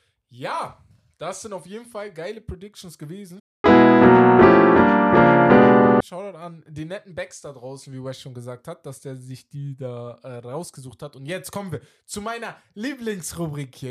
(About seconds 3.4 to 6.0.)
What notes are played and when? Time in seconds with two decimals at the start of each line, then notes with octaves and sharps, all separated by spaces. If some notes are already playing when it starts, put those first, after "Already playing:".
3.64 B2 G#3 B3 E4 G#4
4.01 B2 F#3 A#3
4.39 F3 A3 C#4 E4 G4
4.75 G3 A#3 D4
5.12 C#3 F3 A#3 D4
5.50 B2 G#3 B3 D4 G4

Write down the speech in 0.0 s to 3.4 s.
Ja, Das sind auf jeden Fall geile Predictions gewesen.